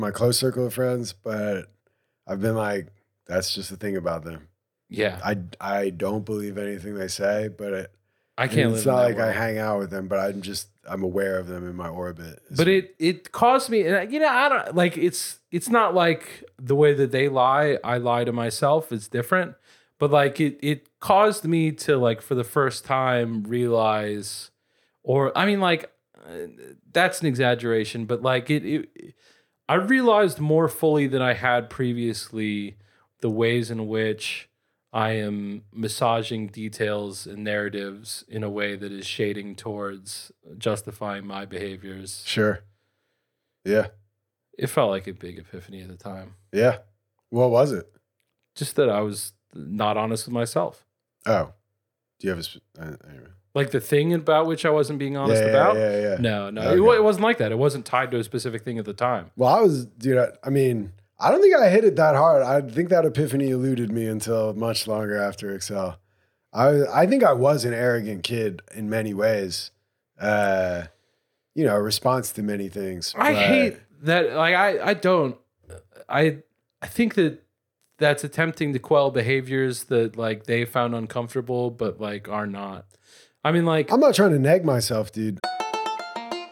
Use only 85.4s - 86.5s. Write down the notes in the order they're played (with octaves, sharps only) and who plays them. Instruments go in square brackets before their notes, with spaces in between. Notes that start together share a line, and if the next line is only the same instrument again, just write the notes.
[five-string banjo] F#5
A4
A4
A4
F5
A#3
F4